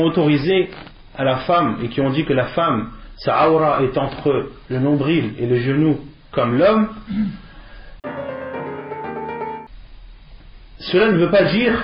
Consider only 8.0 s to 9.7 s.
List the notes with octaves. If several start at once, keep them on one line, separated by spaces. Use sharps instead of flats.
F1 E2 C#3 D5
C#5
C5
C5
G1 F2 D3 A#4
G#4
A4
A4
D#2 D#3 G4
A4
A#4
A4